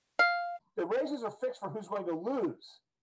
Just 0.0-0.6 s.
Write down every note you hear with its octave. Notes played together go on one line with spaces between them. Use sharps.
F5